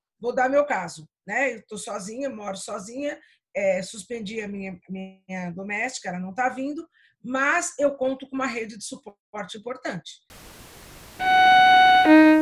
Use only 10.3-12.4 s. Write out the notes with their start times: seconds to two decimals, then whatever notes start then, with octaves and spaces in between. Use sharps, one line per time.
11.25 F#5
12.08 D#4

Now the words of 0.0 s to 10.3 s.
vou dar meu caso. Né? Eu estou sozinha, moro sozinha, é, suspendi a minha, minha doméstica, ela não está vindo, mas eu conto com uma rede de suporte importante.